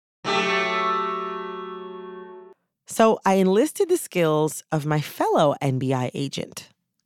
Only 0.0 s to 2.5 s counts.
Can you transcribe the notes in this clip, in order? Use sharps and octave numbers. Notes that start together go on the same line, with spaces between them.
F#3 A3 G4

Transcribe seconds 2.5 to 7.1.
So I enlisted the skills of my fellow NBI agent,